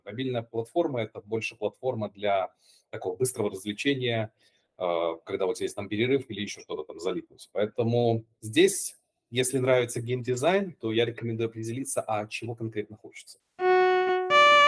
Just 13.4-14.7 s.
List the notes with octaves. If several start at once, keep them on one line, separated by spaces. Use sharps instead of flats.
F#4
D5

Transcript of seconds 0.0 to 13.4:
мобильная платформа– это больше платформа для такого быстрого развлечения, э, когда вот есть там перерыв или еще что-то там залипнуть. Поэтому здесь если нравится геймдизайн, то я рекомендую определиться, а чего конкретно хочется.